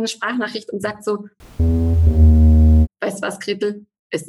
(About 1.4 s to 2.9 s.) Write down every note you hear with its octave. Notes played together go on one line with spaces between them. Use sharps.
E2
D#2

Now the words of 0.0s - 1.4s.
eine Sprachnachricht und sagt so,